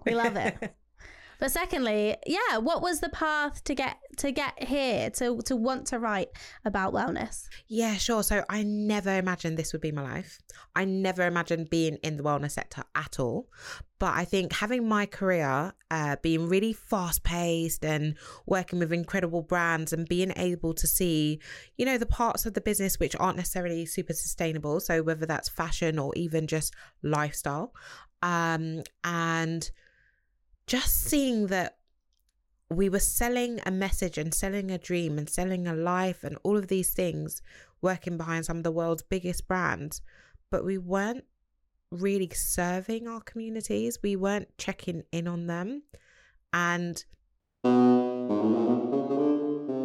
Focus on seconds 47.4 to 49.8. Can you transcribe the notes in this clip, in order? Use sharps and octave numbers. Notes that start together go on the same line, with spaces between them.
B2
G#2
A2
A#2
B2
C#3
C#3
D3
C3